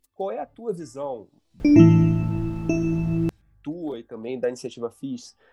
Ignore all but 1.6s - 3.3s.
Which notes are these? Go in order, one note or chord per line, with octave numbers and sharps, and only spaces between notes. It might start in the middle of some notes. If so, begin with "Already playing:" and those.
D4
A2 E3 E4
E4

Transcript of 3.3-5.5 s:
tua e também da iniciativa FIS.